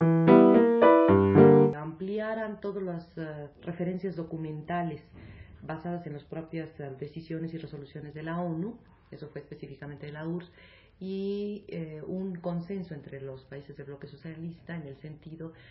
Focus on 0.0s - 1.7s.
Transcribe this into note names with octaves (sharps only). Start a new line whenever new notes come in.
E3
G3 B3 E4
A#3
E4 B4 D5
G2
D3 G3 A#3